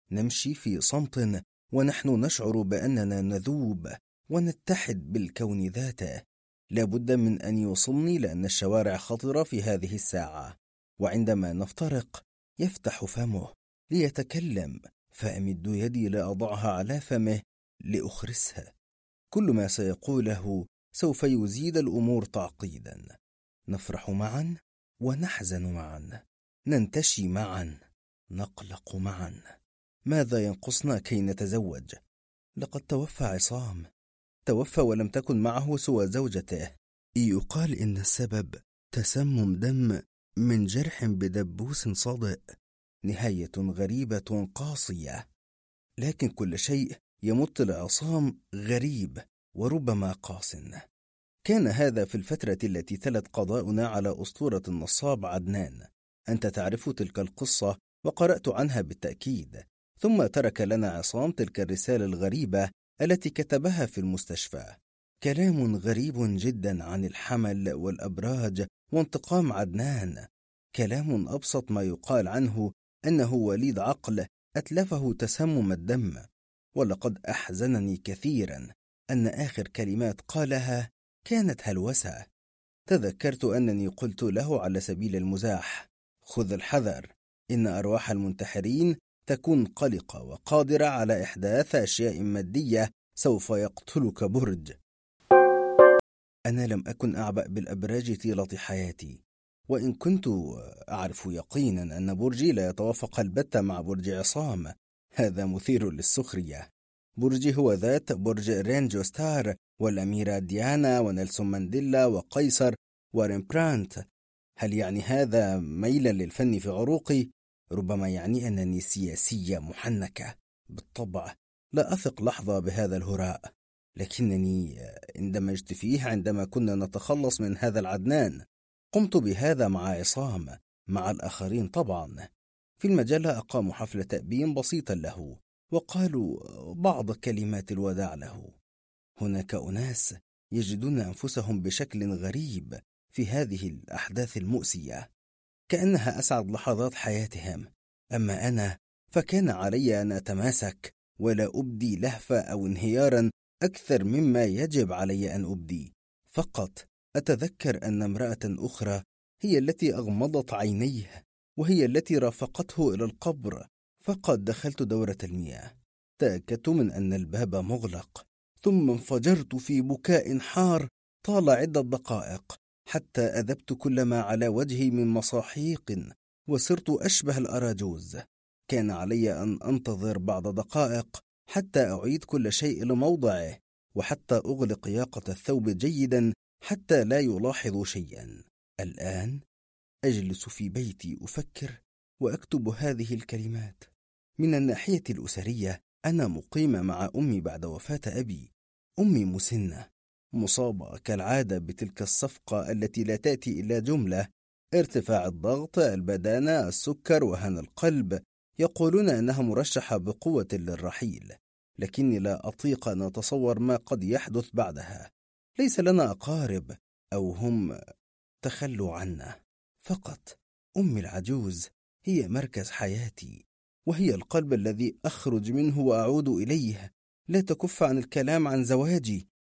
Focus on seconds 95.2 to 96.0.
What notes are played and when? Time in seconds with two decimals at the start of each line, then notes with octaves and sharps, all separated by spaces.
95.31 F#4 C5 G5
95.79 F#4 C5 D5